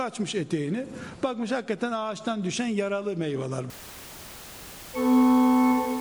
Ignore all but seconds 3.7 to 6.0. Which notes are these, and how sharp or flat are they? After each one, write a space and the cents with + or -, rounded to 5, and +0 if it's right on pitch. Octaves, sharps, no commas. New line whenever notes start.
B3 +45 A4 +0 C#6 -10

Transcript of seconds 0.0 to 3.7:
açmış eteğini. Bakmış hakikaten ağaçtan düşen yaralı meyveler